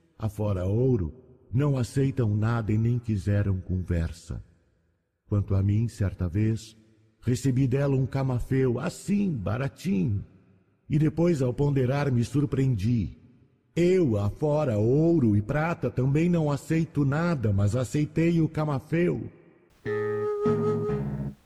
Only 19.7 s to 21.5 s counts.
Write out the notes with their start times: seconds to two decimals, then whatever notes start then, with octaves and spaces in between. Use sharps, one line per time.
19.86 A2 G#4
20.45 A2 D#3 A#3
20.88 C2 D3 G#3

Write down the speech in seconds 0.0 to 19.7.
afora ouro, não aceitam nada e nem quiseram conversa. Quanto a mim, certa vez, recebi dela um camafeu, assim, baratinho, e depois, ao ponderar, me surpreendi. Eu, afora ouro e prata, também não aceito nada, mas aceitei o camafeu.